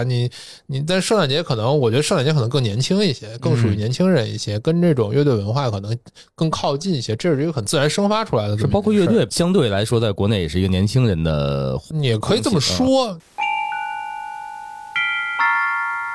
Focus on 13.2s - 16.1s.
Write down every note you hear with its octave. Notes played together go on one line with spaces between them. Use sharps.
G#5 A5 D7 F7
F#6
F6 B6 C7 D7 G7
A#5 C#6 E6 F6 A6 C7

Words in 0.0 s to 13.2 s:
你你但圣诞节可能，我觉得圣诞节可能更年轻一些，更属于嗯年轻人一些，跟这种乐队文化可能更靠近一些。这是一个很自然生发出来的这是么一件事儿，包括乐队，相对来说，在国内也是一个年轻人的你也可以这么啊说。